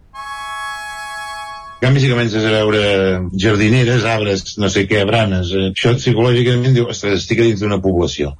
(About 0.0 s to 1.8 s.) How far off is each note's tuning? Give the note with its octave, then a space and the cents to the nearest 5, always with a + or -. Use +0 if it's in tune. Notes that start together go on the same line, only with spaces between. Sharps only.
E5 +0 G#5 +15 C#6 +0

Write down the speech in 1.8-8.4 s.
canvi si comences a veure jardineres, arbres, no sé què, branes, eh, això psicològicament diu, ostres, estic dins d'una població.